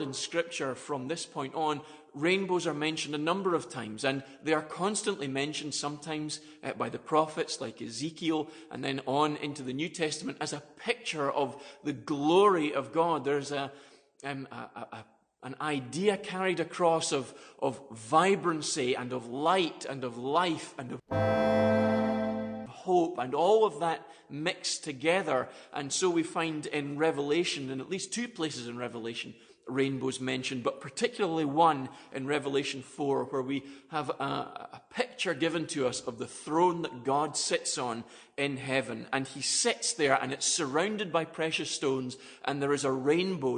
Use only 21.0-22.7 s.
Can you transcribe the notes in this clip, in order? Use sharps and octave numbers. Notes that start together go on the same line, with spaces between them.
G#1 A3 C4 E5